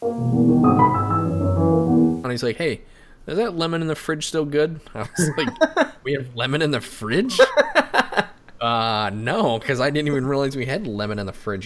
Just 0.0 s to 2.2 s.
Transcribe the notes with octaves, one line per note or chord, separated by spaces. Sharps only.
A#3
E1
E2
D#3
G#1 D#6
G#1 B5
G#2 E6
E3 E6
F#2
F#2
E3
A#3
E2